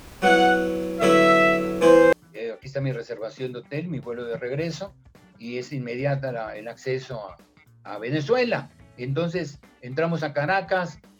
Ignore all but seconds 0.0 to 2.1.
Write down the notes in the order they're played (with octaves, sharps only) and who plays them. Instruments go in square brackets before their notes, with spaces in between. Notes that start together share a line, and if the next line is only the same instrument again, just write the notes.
[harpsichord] F#3 B3 E4 [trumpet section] F#5
[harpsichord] D3 F#3 B3 E4 [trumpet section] E5
[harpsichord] E3 B3 E4 [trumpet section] C5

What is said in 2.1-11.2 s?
eh, aquí está mi reservación de hotel, mi vuelo de regreso, y es inmediata el acceso a, Venezuela. Entonces entramos a Caracas,